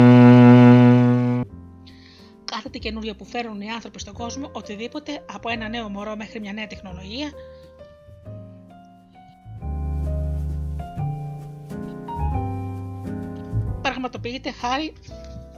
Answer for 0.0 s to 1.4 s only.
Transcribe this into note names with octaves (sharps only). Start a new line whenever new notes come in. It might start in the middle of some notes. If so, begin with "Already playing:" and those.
Already playing: B2